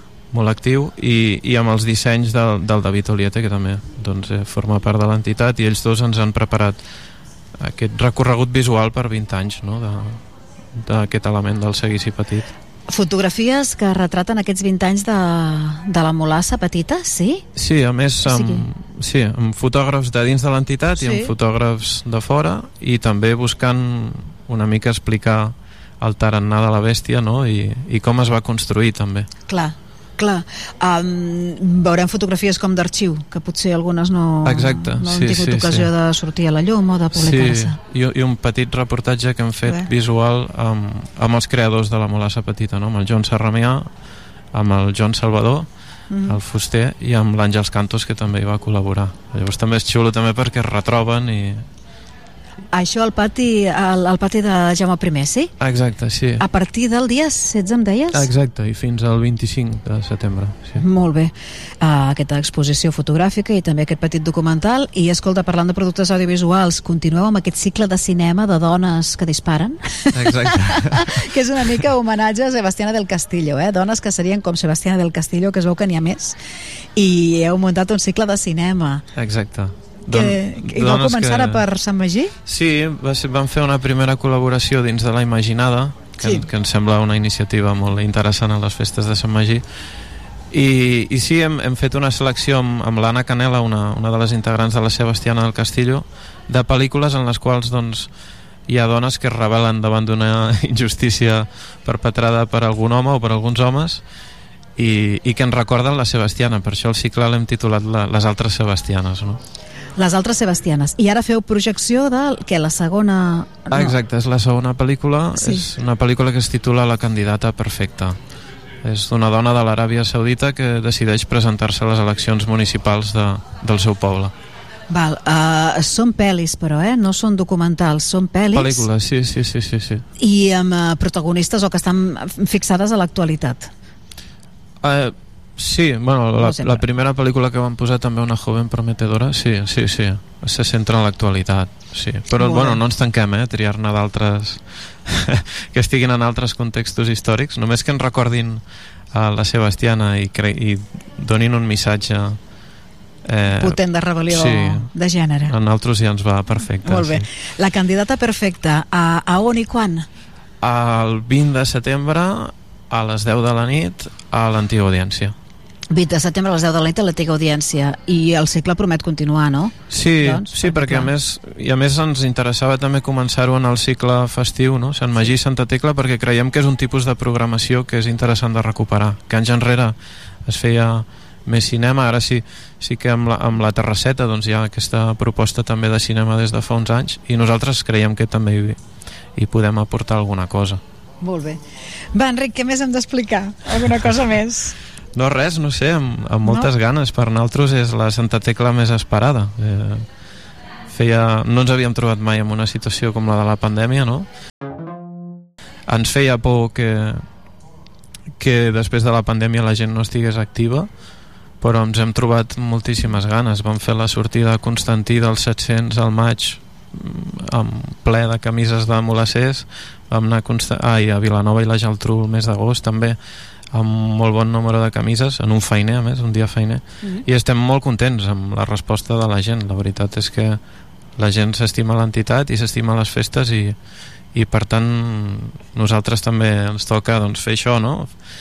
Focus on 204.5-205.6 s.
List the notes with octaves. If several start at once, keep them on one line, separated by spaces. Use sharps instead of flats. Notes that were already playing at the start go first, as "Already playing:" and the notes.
C#3
F2
E3
F3